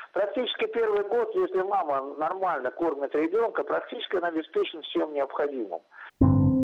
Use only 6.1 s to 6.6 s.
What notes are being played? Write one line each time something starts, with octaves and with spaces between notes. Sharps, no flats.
A1 G2 D3 C4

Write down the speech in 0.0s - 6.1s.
Практически первый год, если мама нормально кормит ребенка, практически она обеспечена всем необходимым.